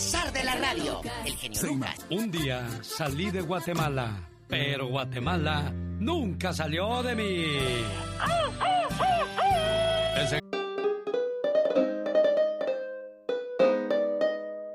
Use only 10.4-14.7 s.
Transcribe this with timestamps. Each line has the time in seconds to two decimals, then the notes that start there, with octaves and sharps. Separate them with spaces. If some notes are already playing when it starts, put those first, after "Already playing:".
Already playing: G3
10.53 G4
10.78 G4
10.84 G#4
11.07 G#4
11.14 B4
11.44 D5
11.55 D#5
11.65 D5
11.70 B4
11.75 G#3 C4 D#4 C5
12.06 D5
12.15 D#5
12.24 D5
12.37 D#5
12.61 D5
12.67 C5
13.29 B4
13.59 G#3 B3 D#4 C5
13.90 D5
14.21 D#5